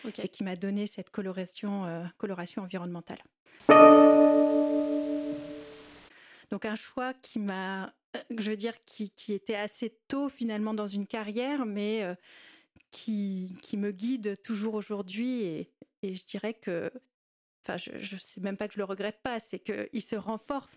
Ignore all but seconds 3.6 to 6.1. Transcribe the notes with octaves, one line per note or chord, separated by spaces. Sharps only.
D4 A4 D5 D#5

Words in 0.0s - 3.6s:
et qui m'a donné cette coloration, coloration environnementale.